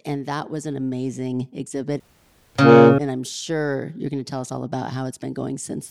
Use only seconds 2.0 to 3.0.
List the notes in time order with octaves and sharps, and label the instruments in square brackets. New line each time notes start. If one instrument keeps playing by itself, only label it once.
[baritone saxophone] A#2 [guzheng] C#3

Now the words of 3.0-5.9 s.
And I'm sure you're going to tell us all about how it's been going since